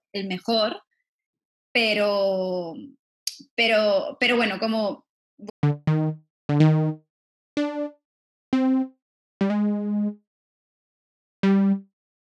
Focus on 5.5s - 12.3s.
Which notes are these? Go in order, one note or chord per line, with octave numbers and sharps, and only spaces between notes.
D3
D#3
D3
D#3
D4
C4
G3
G#3
G3